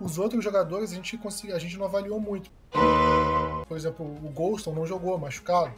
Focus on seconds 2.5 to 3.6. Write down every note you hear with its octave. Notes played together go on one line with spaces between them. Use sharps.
D#2 B4 C6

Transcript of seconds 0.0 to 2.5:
Os outros jogadores a gente, consegui, a gente não avaliou muito.